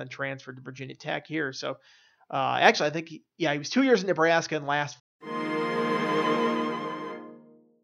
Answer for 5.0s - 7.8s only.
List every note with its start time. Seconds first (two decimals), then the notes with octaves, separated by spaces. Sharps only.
5.25 D#3 F3 G#3 A#3 C6